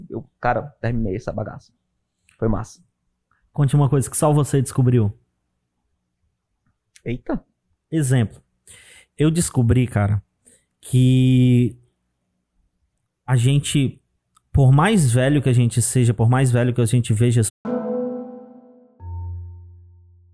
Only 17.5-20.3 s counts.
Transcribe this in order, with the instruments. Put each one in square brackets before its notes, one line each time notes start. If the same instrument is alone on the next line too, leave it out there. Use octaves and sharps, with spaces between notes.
[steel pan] A3 B3 C4
[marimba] F2